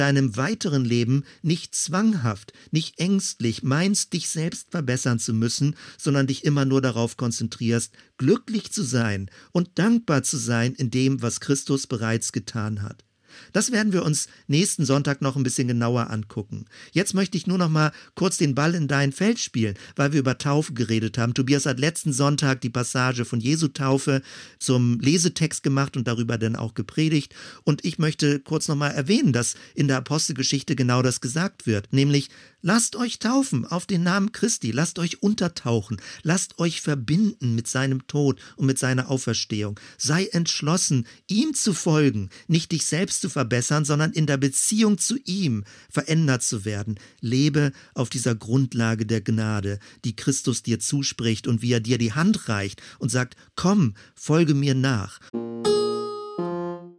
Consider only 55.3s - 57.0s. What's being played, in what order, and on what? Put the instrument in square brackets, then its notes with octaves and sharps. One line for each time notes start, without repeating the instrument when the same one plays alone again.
[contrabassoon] A#2
[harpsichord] G#4
[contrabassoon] F3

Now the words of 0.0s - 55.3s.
deinem weiteren Leben nicht zwanghaft, nicht ängstlich meinst, dich selbst verbessern zu müssen, sondern dich immer nur darauf konzentrierst, glücklich zu sein und dankbar zu sein in dem, was Christus bereits getan hat. Das werden wir uns nächsten Sonntag noch ein bisschen genauer angucken. Jetzt möchte ich nur noch mal kurz den Ball in dein Feld spielen, weil wir über Taufe geredet haben. Tobias hat letzten Sonntag die Passage von Jesu Taufe zum Lesetext gemacht und darüber dann auch gepredigt. Und ich möchte kurz noch mal erwähnen, dass in der Apostelgeschichte genau das gesagt wird, nämlich lasst euch taufen auf den Namen Christi, lasst euch untertauchen, lasst euch verbinden mit seinem Tod und mit seiner Auferstehung. Sei entschlossen, ihm zu folgen, nicht dich selbst zu verbessern, sondern in der Beziehung zu ihm verändert zu werden. Lebe auf dieser Grundlage der Gnade, die Christus dir zuspricht und wie er dir die Hand reicht und sagt, komm, folge mir nach.